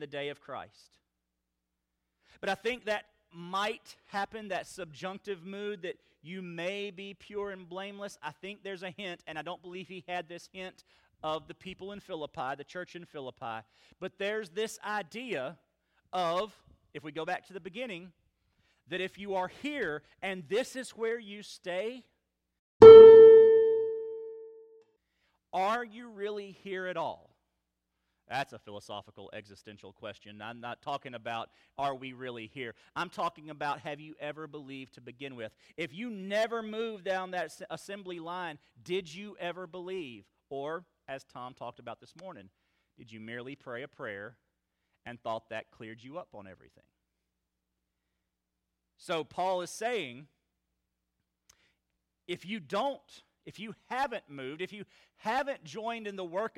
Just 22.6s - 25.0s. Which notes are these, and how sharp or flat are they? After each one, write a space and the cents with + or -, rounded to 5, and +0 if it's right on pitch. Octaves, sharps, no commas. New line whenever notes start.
A4 +25